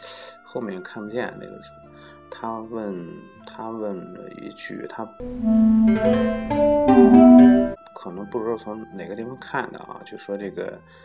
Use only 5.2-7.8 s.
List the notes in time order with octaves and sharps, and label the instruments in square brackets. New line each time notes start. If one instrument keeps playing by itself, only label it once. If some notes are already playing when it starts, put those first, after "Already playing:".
Already playing: [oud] B3
[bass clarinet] A3
[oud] G3
A3
B3
C4
D4
[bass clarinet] C4 [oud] G4
[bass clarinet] B3
A3
[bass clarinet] B3 [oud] E4
[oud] G3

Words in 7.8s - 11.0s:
可能不知道从哪个地方看的啊，就说这个